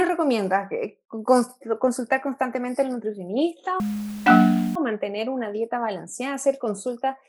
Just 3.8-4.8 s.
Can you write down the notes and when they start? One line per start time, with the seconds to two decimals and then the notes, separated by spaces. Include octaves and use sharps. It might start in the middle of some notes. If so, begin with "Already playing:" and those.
Already playing: G#3
4.26 F#3 A#3 D4 F#5